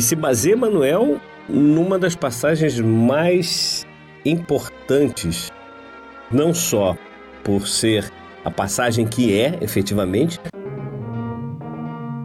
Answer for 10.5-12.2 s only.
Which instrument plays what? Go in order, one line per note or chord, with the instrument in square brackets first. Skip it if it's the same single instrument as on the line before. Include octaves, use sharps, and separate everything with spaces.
[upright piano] G3
[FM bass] C#3 [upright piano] G#3
[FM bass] C3 [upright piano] G#3
[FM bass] C3
[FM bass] A2 [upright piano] A#3
[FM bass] A#2
[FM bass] A2 [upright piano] A#3
[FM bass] G#2
C#3
D#3
[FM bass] D#3 [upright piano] A#3
[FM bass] D#3 [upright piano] A#3
[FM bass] D3 [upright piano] A#3
[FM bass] C#3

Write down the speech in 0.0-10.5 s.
se baseia Emanuel numa das passagens mais importantes, não só por ser a passagem que é, efetivamente,